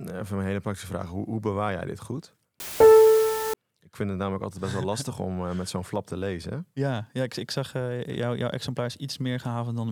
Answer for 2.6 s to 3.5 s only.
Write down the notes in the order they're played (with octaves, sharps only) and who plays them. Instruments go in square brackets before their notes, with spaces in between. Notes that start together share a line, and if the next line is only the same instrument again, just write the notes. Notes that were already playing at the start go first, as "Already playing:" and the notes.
[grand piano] A4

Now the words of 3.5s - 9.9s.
Ik vind het namelijk altijd best wel lastig om eh, met zo'n flap te lezen. ja, ja ik, ik zag eh, jouw jouw exemplaar is iets meer gehavend dan de